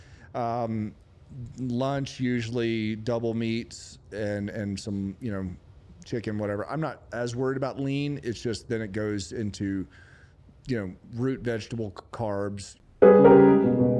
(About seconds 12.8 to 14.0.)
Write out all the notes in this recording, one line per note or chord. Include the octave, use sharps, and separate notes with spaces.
G3 G#4 B4
C#3
G4 A#4
C#3
G#3
B2
B2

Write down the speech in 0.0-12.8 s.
um, lunch usually double meats and and some you know chicken whatever. I'm not as worried about lean. It's just then it goes into you know root vegetable carbs.